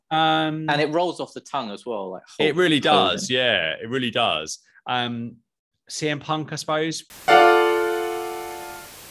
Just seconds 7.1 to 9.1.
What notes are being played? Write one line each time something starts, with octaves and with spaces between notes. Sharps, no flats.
F4 A4 D5 F5 F#5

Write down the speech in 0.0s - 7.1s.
Um, and it rolls off the tongue as well. Like Hulk it really does. Yeah, it really does. Um, CM Punk, I suppose.